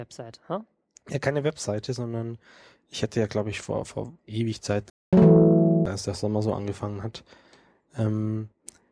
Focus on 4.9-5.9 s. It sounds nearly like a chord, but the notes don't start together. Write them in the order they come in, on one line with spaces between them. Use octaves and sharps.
F#3 A3 E3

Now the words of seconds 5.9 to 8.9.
als der Sommer so angefangen hat, ähm,